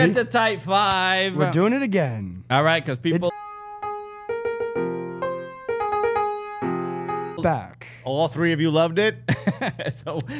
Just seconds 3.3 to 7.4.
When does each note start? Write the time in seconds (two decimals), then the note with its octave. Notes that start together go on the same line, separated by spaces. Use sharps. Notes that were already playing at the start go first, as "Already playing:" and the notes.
Already playing: G#4
3.82 G#4
4.29 A#4
4.45 A#4
4.60 A#4
4.75 C3 F3 A#4
5.22 C5
5.69 A#4
5.80 G#4
5.92 G#4
6.03 A#4
6.15 G#4
6.62 C3 F3
7.08 G#4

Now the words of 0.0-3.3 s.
get to tight five. We're doing it again. all right, because people.